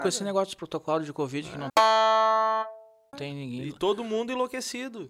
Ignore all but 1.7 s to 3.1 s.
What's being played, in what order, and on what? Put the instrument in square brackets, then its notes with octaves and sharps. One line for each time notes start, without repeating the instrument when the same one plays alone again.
[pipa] A3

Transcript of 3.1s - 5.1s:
tem ninguém. E todo mundo enlouquecido.